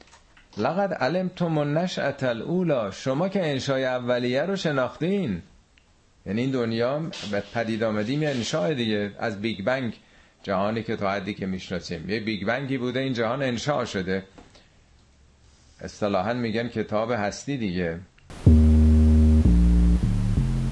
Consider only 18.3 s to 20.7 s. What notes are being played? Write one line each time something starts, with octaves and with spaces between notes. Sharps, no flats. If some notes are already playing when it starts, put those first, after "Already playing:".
D#2
A#1
D1
F1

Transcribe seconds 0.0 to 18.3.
لقد علمتم النشأة الاولی شما که انشای اولیه رو شناختین. یعنی این دنیا به پدید آمدیم یه انشاء دیگه. از Big Bang جهانی که تا حدی که می‌شناسیم. یه Big Bang ی بوده این جهان انشاء شده. اصطلاحا میگن کتاب هستی دیگه.